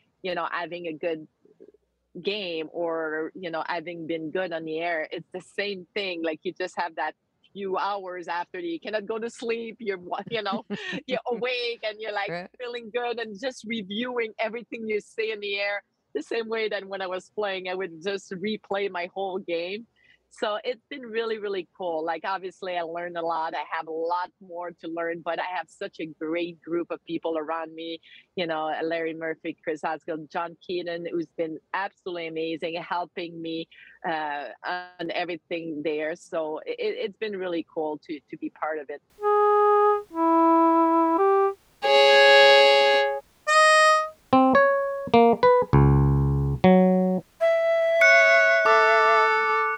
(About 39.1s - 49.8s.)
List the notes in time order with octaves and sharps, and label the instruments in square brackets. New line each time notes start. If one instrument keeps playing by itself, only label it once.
[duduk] G#4
E4
G4
[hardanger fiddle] G#4 C#5
[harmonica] D#5
[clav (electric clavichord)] C4
C#5
A#3
B4
C#2
F#3
[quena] E5
[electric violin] C#5 [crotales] F#6 C#7
[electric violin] A4 [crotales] D6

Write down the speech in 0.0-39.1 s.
you know having a good game or you know having been good on the air it's the same thing. Like you just have that few hours after you cannot go to sleep. You're you know you're awake and you're like right. feeling good and just reviewing everything you say in the air. The same way that when i was playing i would just replay my whole game so it's been really really cool. Like obviously i learned a lot. I have a lot more to learn but i have such a great group of people around me you know larry murphy chris Osgood, john keating who's been absolutely amazing helping me uh, on everything there. So it, it's been really cool to to be part of it